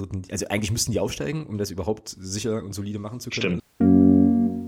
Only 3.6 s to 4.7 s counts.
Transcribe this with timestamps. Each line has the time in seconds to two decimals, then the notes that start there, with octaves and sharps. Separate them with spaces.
3.81 F#2 A#3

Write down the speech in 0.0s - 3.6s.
dritten, also eigentlich müssten die aufsteigen, um das überhaupt sicher und solide machen zu können.